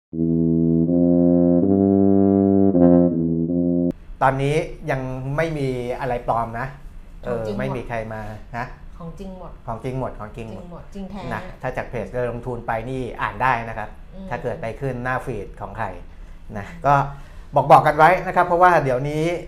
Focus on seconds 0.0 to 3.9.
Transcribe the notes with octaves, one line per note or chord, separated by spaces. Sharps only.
E2
F2
G2
F2
E2
F2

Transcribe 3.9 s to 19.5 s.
ตอนนี้ยังไม่มีอะไรปลอมนะเออไม่มีใครมานะของจริงหมดของจริงหมดของจจริริงงหมดหมดจริงแท้นะถ้าจากเพจเรียวลงทุนไปนี่อ่านได้นะครับอืมถ้าเกิดไปขึ้นหน้าฟีดของใครนะก็บอกบอกกันไว้นะครับ เพราะว่าเดี๋ยวนี้